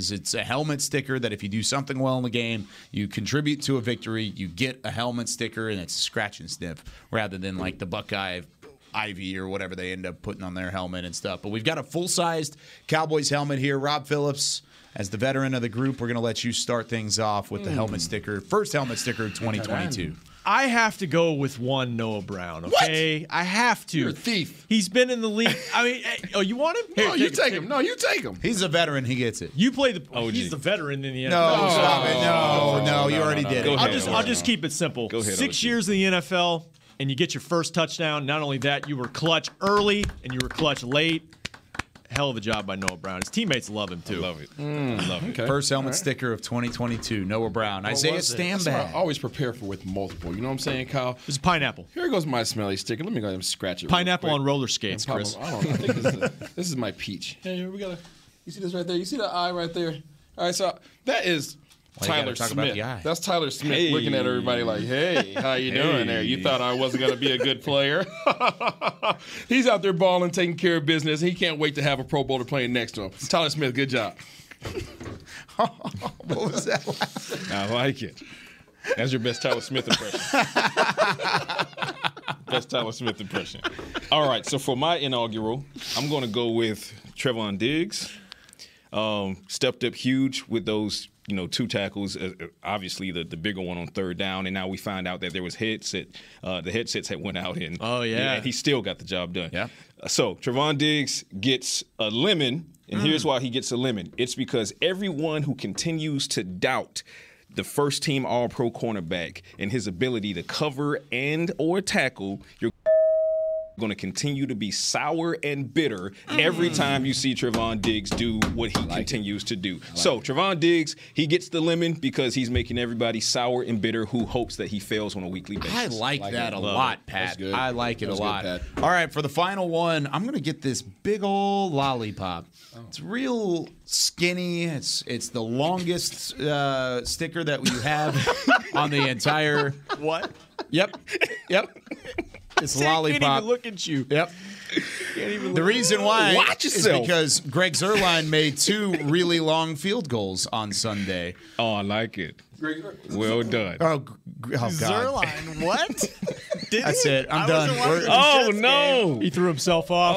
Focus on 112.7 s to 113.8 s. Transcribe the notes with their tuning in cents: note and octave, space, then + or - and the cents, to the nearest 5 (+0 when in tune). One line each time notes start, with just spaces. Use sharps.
D#5 +40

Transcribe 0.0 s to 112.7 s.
Is it's a helmet sticker that if you do something well in the game, you contribute to a victory, you get a helmet sticker, and it's a scratch and sniff rather than like the Buckeye ivy or whatever they end up putting on their helmet and stuff. But we've got a full sized Cowboys helmet here. Rob Phillips, as the veteran of the group, we're going to let you start things off with the Mm. helmet sticker, first helmet sticker of 2022. I have to go with one Noah Brown. Okay, I have to. You're a thief. He's been in the league. I mean, oh, you want him? No, you take him. No, you take him. He's a veteran. He gets it. You play the. Oh, He's the veteran in the NFL. No, stop it. No, no, you already did it. I'll just, I'll just keep it simple. Go ahead, Six OG. years in the NFL, and you get your first touchdown. Not only that, you were clutch early and you were clutch late. Hell of a job by Noah Brown. His teammates love him too. love it. Mm. love it. First helmet sticker of 2022, Noah Brown. What Isaiah was it? That's what I always prepare for with multiple. You know what I'm saying, Kyle? This is pineapple. Here goes my smelly sticker. Let me go ahead and scratch it. Pineapple on roller skates, pop Chris. I don't. I think this is, this is my peach. Hey, here we got. You see this right there? You see the eye right there? All right, so that is. Why you Tyler talk about Smith. the? That's Tyler Smith Hey. looking at everybody like, "Hey, how you doing there? You thought I wasn't going to be a good player? He's out there balling, taking care of business. He can't wait to have a Pro Bowler playing next to him. Tyler Smith, good job. what was that? I like it. That's your best Tyler Smith impression. best Tyler Smith impression. All right, so for my inaugural, I'm going to go with Trevon Diggs. Um, stepped up huge with those, you know, two tackles. Uh, uh, obviously, the, the bigger one on third down, and now we find out that there was headset. Uh, the headsets had went out, and Oh, yeah. and he still got the job done. Yeah. So Trevon Diggs gets a lemon, and here's why he gets a lemon. It's because everyone who continues to doubt the first team all pro cornerback and his ability to cover and or tackle, you're